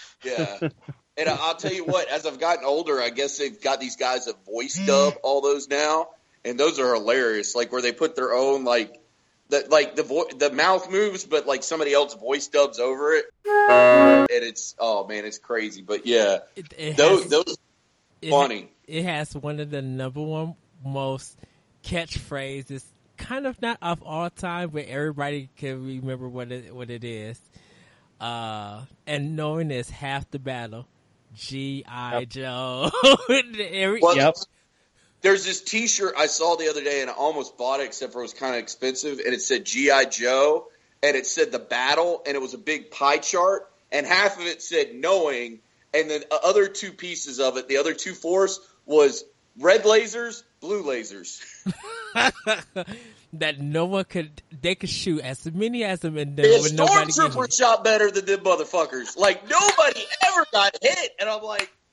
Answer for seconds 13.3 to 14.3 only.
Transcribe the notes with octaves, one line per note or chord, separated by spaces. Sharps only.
G#4
B2
C#4
B2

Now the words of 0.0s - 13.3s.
Yeah. and I'll tell you what, as I've gotten older, I guess they've got these guys that voice dub all those now, and those are hilarious. Like where they put their own like the like the vo- the mouth moves, but like somebody else voice dubs over it,